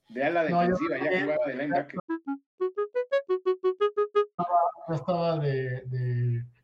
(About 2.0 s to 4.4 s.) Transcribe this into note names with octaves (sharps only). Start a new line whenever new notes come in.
E4
C#4
F#4
G#4
B4
C#5
F#4
F#4
F#4
G#4
G#4
G#4